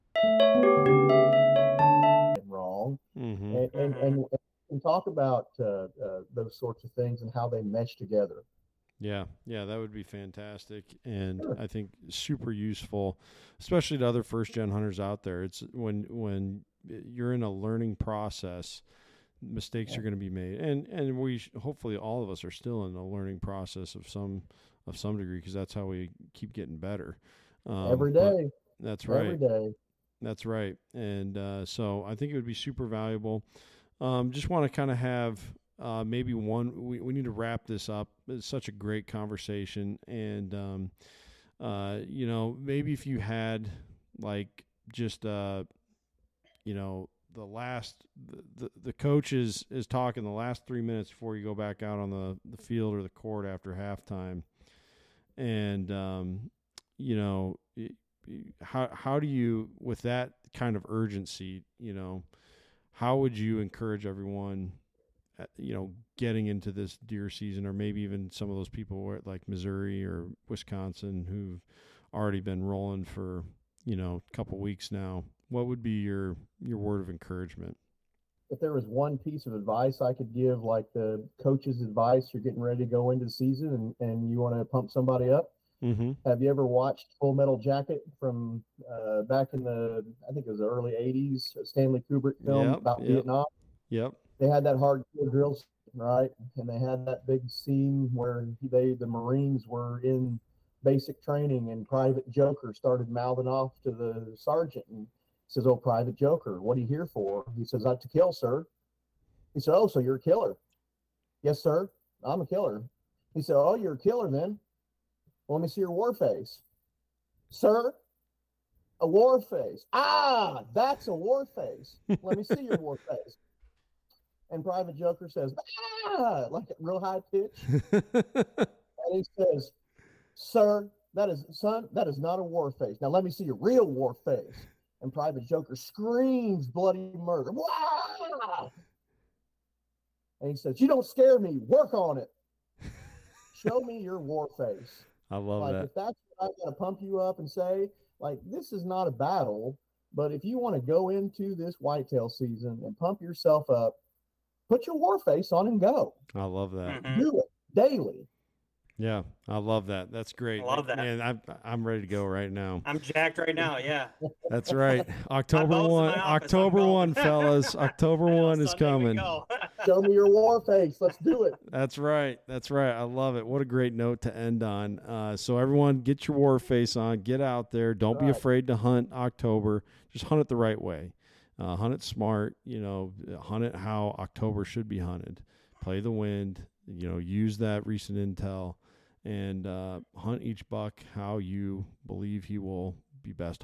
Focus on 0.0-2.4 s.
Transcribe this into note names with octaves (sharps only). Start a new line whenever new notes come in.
E5
A3
C#5
B3
G4
D3
C#3 G4
E5
E5
C#5
D3 A5
E5